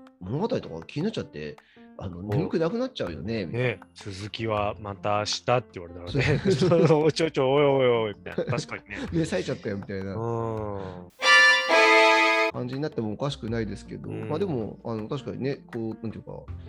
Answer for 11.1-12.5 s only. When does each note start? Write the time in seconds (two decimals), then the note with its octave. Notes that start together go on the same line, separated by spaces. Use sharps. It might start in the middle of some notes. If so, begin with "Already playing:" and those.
11.22 C5 B5 D6 F6 A6
11.70 E4 A4 D#6 C7 C#7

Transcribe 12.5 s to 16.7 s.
感じになってもおかしくないですけど、うんまあでも、あの確かにね、こう、なんていうか、